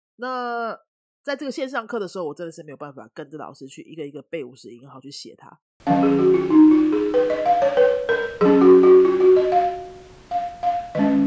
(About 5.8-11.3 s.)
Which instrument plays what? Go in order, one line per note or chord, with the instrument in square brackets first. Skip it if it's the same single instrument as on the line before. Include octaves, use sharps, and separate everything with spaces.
[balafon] D#3 F#3 C#4 F5
G#4
F#4
F4
D#4
F4
G#4
B4
D#5
F5
C#5
B4
A#4
F#3 C#4 G#4
F#4
F#4
F4
F#4
D#5
F5
F5
F5
D#3 G#3 C#4 D#5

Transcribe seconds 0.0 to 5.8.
那在这个线上课的时候，我真的是没有办法跟着老师去一个一个背五十音，好去写它，